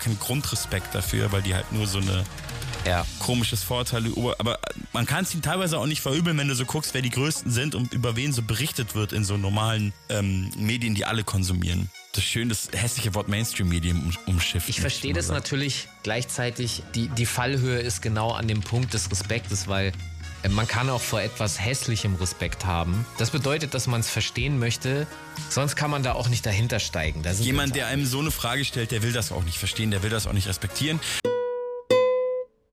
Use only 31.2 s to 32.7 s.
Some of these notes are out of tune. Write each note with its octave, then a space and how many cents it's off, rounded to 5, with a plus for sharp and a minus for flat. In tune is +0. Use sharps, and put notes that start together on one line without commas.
B4 -15
B4 +45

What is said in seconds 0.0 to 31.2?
keinen Grundrespekt dafür, weil die halt nur so eine ja. komisches Vorteil über. Aber man kann es ihnen teilweise auch nicht verübeln, wenn du so guckst, wer die Größten sind und über wen so berichtet wird in so normalen ähm, Medien, die alle konsumieren. Das schön, das hässliche Wort Mainstream-Medien um, umschifft. Ich verstehe das natürlich gleichzeitig. Die, die Fallhöhe ist genau an dem Punkt des Respektes, weil man kann auch vor etwas Hässlichem Respekt haben. Das bedeutet, dass man es verstehen möchte. Sonst kann man da auch nicht dahinter steigen. Da Jemand, der einem so eine Frage stellt, der will das auch nicht verstehen, der will das auch nicht respektieren.